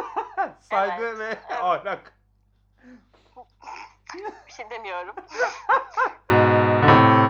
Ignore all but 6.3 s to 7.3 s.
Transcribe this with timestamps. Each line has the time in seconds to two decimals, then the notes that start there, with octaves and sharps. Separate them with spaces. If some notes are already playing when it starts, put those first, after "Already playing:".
Already playing: G#2 B2
6.82 D3
6.88 A2 C3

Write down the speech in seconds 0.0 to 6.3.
Saygı Evet, ve evet. ahlak. Bir şey demiyorum.